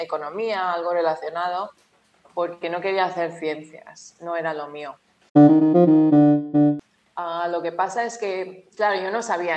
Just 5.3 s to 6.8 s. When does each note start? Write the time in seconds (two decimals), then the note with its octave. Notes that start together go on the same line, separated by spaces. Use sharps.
5.35 D3
5.49 D#3
5.61 D#3
5.74 F3
5.86 D#3
6.12 D3
6.54 D3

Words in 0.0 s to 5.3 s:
Economía, algo relacionado, porque no quería hacer ciencias, no era lo mío.